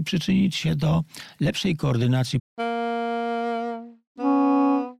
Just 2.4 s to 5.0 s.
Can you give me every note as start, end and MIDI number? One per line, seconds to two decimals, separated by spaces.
2.58 3.95 58
4.18 4.89 59
4.18 4.79 61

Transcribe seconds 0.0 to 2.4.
przyczynić się do lepszej koordynacji